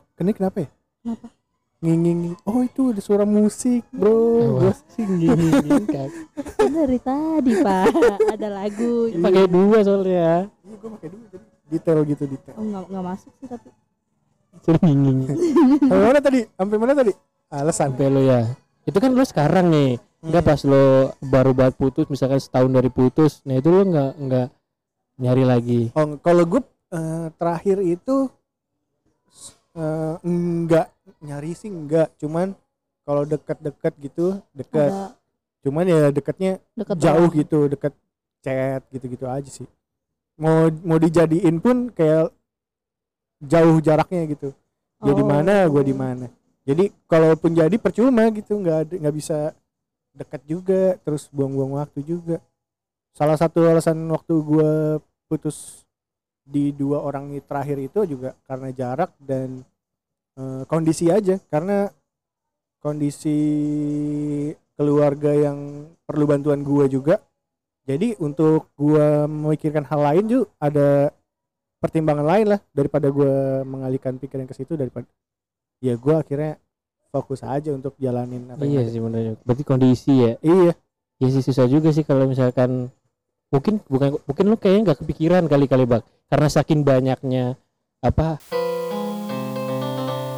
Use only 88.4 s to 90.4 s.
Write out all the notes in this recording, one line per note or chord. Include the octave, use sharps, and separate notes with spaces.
F3 B4
G#3
C3 C5
C5
C3
D4
C4
C3 D4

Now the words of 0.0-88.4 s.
kena kenapa ya Kenapa? nginging oh itu ada suara musik bro Wah, Gua- sih gini kan. Kan dari tadi, Pak. Ada lagu. Pakai dua soalnya. iya gue pakai dulu jadi detail gitu detail Oh, enggak enggak masuk sih tapi. Suruh nginging. sampai mana tadi sampai mana tadi alasan sampai lo ya itu kan lo sekarang nih. Nggak Hmm. pas lo baru banget putus misalkan setahun dari putus nah itu lo nggak nggak nyari lagi. Oh kalau gue eh, terakhir itu eh, enggak nyari sih enggak. Cuman kalau deket-deket gitu deket. Ada cuman ya deketnya deket jauh orang. gitu deket chat gitu-gitu aja sih. Mau mau dijadiin pun kayak jauh jaraknya gitu. Dia di Oh. mana gue di mana jadi kalaupun jadi percuma gitu. Nggak ada nggak bisa dekat juga. Terus buang-buang waktu juga. Salah satu alasan waktu gue putus di dua orang terakhir itu juga karena jarak dan eh, kondisi aja. Karena kondisi keluarga yang perlu bantuan gua juga. Jadi untuk gua memikirkan hal lain juga ada pertimbangan lain lah daripada gua mengalihkan pikiran ke situ daripada ya gua akhirnya fokus aja untuk jalanin apa iya yang sih bener. Berarti kondisi ya? Iya. Ya sih susah juga sih kalau misalkan mungkin bukan mungkin lu kayaknya nggak kepikiran kali-kali bak. Karena saking banyaknya apa